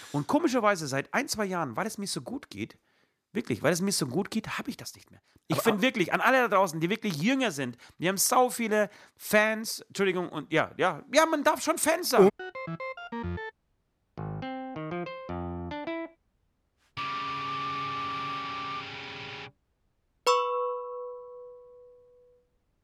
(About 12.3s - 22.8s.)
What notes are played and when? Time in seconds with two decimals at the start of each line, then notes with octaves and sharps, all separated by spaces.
12.39 F#4
12.55 C5
12.67 E3
12.80 C5
12.97 F5
13.12 A#3
13.24 F2
13.37 A4
14.18 G#1
14.42 C4
14.76 D#3
14.91 F3
15.06 C5
15.29 F2
15.71 D4
15.87 E4
16.97 C#3 G3 D6
20.27 B4 B5 C#6 E6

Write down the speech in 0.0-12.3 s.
Und komischerweise seit ein, zwei Jahren, weil es mir so gut geht, wirklich, weil es mir so gut geht, habe ich das nicht mehr. Ich finde wirklich, an alle da draußen, die wirklich jünger sind, die haben sau viele Fans, Entschuldigung, und ja, ja, ja, man darf schon Fans sagen.